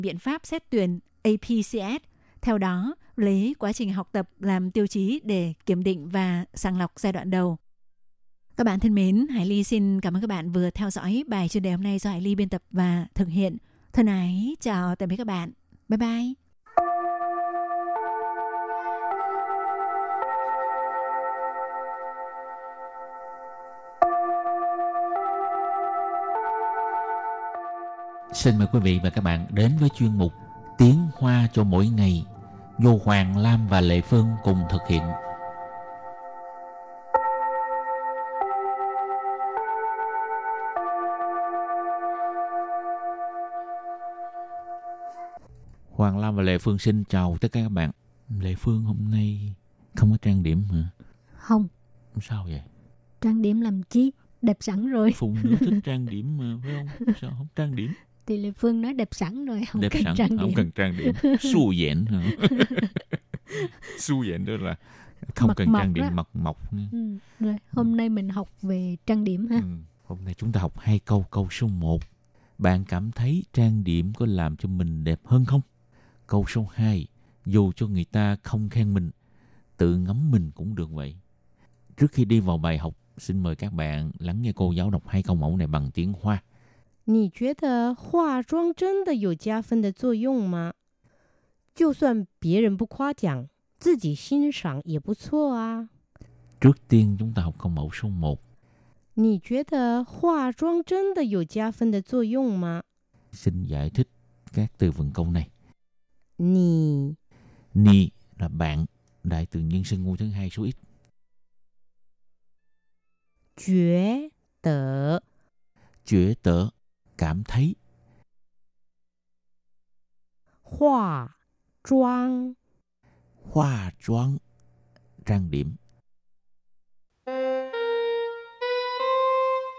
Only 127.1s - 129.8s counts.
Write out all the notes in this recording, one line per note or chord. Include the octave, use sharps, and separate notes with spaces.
C4
A#4
B4
C5